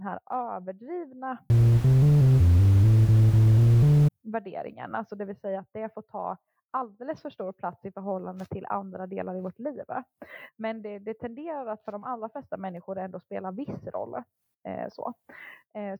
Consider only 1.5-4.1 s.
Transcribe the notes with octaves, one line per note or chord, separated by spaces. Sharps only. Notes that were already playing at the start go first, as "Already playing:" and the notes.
Already playing: A#2
C3
D3
C3
F2
G2
A2
A2
A2
A#2
D3